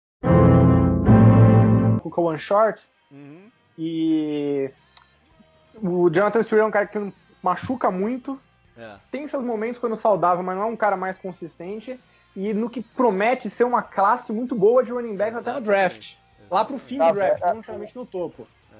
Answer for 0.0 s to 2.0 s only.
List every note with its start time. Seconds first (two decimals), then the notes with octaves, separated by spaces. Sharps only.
0.25 B1 F2 E3 G#3 C4
1.05 A#1 A2 G3 A3 C4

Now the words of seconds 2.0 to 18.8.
com o Cowan Short. Uhum. E o Jonathan Stewart é um cara que machuca muito, É. tem seus momentos quando saudável, mas não é um cara mais consistente. E no que promete ser uma classe muito boa de running back até no draft. Lá pro fim do draft, é, não necessariamente no topo.